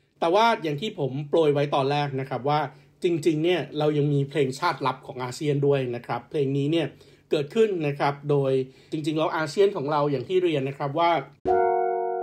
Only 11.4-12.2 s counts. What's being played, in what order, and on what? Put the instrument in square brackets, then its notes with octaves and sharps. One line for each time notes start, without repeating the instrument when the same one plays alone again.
[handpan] F#4 A#4 F5 F#5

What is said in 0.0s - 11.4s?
แต่ว่าอย่างที่ผมโปรยไว้ตอนแรกนะครับว่าจริงๆเนี่ยเรายังมีเพลงชาติลับของอาเซียนด้วยนะครับ เพลงนี้เนี่ยเกิดขึ้นนะครับโดยจริงๆแล้วอาเซียนของเราอย่างที่เรียนนะครับว่า